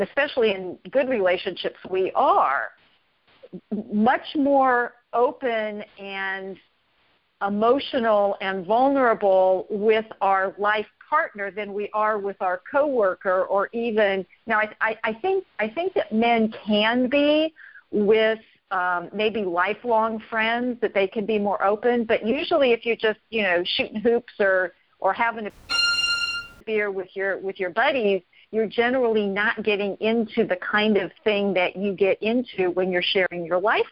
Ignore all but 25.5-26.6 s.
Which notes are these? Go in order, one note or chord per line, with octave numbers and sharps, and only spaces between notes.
F6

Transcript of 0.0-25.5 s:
especially in good relationships, we are much more open and emotional and vulnerable with our life partner than we are with our coworker or even now I, I, I think I think that men can be with um, maybe lifelong friends that they can be more open but usually if you're just you know shooting hoops or or having a